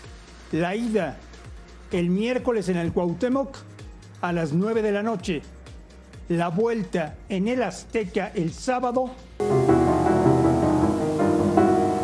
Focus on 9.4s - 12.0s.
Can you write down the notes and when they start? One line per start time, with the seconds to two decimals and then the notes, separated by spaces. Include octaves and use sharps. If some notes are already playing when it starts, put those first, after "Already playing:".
Already playing: E1 F#4 G#4
9.50 C3 F4 G4
9.68 E2 E4 F#4
9.87 F3 D#4 F4
10.06 E1 E4 F#4
10.25 C3 E4
10.44 E2 E4
10.62 F3 D#4
10.82 G#1 E4
11.00 D#3
11.19 G2 D#4 F4
11.39 G#1
11.57 G#1 E4 F#4
11.76 D#3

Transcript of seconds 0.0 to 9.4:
la ida el miércoles en el Cuauhtémoc a las 9 de la noche la vuelta en el Azteca el sábado